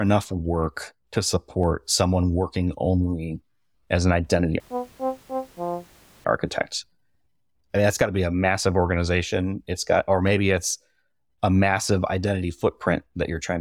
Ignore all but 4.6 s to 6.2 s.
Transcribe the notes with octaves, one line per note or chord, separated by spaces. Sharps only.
B3
C4
C4
F3